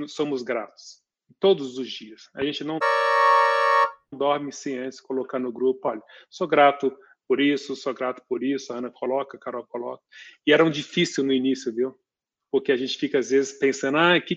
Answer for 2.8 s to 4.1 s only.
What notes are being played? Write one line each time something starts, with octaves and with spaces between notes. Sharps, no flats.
A#4 C#5 D5 A#5 C#6 E6